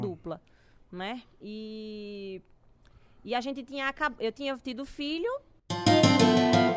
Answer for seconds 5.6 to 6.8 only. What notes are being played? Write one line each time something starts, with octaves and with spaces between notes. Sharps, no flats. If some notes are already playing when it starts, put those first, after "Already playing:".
F3
F3 D#4 F4
F3 C4 D4
F3 A3 B3
F3
F3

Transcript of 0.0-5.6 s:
dupla. Né? E. E a gente tinha. acab- Eu tinha tido filho,